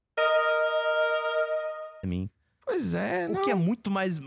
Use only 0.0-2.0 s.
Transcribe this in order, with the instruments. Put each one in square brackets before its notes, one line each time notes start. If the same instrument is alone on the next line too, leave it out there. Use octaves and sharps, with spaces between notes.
[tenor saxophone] A#4 [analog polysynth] D#5